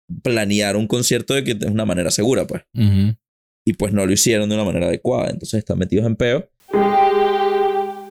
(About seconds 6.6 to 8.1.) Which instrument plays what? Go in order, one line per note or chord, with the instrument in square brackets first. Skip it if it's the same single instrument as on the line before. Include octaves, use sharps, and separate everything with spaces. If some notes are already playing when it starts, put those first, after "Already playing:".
[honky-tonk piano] G#3 [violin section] G4